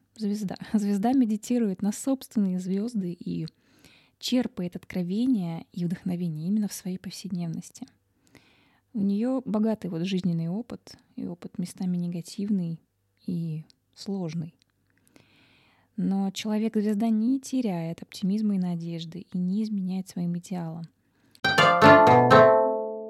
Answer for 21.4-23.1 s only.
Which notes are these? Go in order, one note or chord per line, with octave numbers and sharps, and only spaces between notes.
G5
F3 D5 F5
A3 D4 F4
B2
A3 C4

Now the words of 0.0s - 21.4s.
звезда. Звезда медитирует на собственные звезды и черпает откровения и вдохновение именно в своей повседневности. У нее богатый вот жизненный опыт, и опыт местами негативный и сложный. Но человек-звезда не теряет оптимизма и надежды и не изменяет своим идеалам.